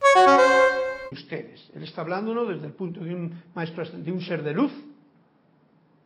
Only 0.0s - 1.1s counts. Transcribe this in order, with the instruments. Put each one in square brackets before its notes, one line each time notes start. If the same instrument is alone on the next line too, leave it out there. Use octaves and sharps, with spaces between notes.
[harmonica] C#5
F#4
C#4
C5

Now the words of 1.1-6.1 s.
ustedes. Él está hablándonos desde el punto de un maestro, de un ser de luz,